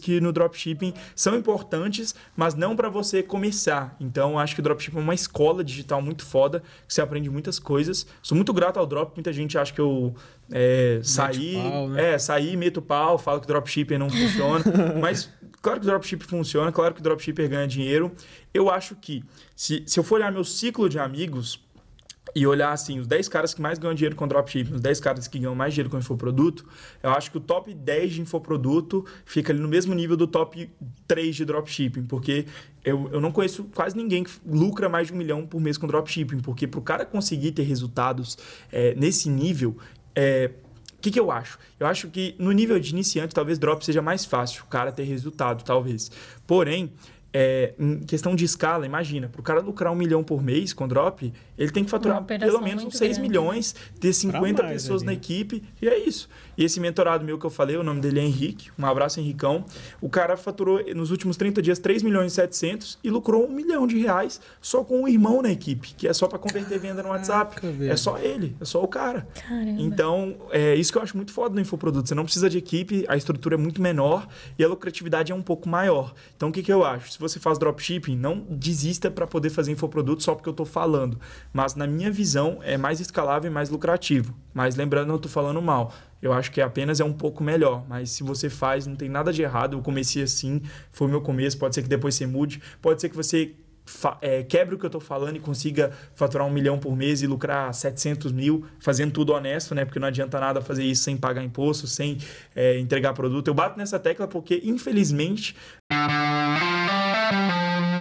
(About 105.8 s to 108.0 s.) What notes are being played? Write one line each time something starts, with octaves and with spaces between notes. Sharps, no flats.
D3
D3
D#3
F3
G3
A3
G3
F3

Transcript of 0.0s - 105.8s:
que no dropshipping são importantes, mas não para você começar. Então, acho que o dropshipping é uma escola de digital muito foda, que você aprende muitas coisas. Sou muito grato ao Drop, muita gente acha que eu é, saí, pau, né? é, saí, meto pau, falo que dropshipper não funciona, mas claro que o dropship funciona, claro que o dropshipper ganha dinheiro. Eu acho que se, se eu for olhar meu ciclo de amigos, e olhar assim, os 10 caras que mais ganham dinheiro com dropshipping, os 10 caras que ganham mais dinheiro com infoproduto, eu acho que o top 10 de infoproduto fica ali no mesmo nível do top 3 de dropshipping, porque eu, eu não conheço quase ninguém que lucra mais de um milhão por mês com dropshipping, porque para o cara conseguir ter resultados é, nesse nível, é, o que, que eu acho? Eu acho que no nível de iniciante, talvez drop seja mais fácil o cara ter resultado, talvez. Porém, é, em questão de escala, imagina, para o cara lucrar um milhão por mês com drop, ele tem que faturar pelo menos uns 6 milhões, ter 50 pessoas ali. na equipe, e é isso. E esse mentorado meu que eu falei, o nome dele é Henrique, um abraço, Henricão. O cara faturou nos últimos 30 dias 3 milhões e 700 e lucrou um milhão de reais só com um irmão na equipe, que é só para converter venda no WhatsApp. é só ele, é só o cara. Caramba. Então, é isso que eu acho muito foda no infoproduto. Você não precisa de equipe, a estrutura é muito menor e a lucratividade é um pouco maior. Então, o que, que eu acho? Você faz dropshipping, não desista para poder fazer infoproduto só porque eu estou falando. Mas, na minha visão, é mais escalável e mais lucrativo. Mas, lembrando, não estou falando mal. Eu acho que apenas é um pouco melhor. Mas se você faz, não tem nada de errado. Eu comecei assim, foi o meu começo. Pode ser que depois você mude. Pode ser que você é, quebre o que eu estou falando e consiga faturar um milhão por mês e lucrar 700 mil, fazendo tudo honesto, né? Porque não adianta nada fazer isso sem pagar imposto, sem é, entregar produto. Eu bato nessa tecla porque, infelizmente,